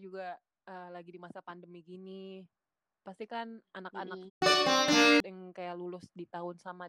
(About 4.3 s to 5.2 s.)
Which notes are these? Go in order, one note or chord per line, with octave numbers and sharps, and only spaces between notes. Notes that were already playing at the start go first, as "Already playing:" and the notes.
F#4 D5
C4
A#3 D4